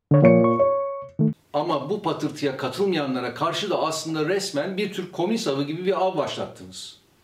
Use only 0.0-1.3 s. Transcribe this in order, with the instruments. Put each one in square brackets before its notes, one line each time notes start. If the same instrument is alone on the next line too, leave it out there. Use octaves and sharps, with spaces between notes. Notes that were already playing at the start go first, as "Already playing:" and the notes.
[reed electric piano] D3 C#5
[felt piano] A#2 C#5 C#7 [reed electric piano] F3
[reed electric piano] C#6
[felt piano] C#5
[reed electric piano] D#3 A3